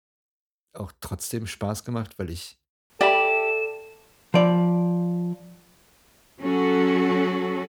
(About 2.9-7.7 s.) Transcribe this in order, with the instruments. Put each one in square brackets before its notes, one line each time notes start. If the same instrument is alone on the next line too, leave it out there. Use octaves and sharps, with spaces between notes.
[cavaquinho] G4 [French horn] A4 [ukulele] D5 E5 B5 [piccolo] E7
[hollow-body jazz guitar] F3 D5
[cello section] F#3 C#4 F#4 A4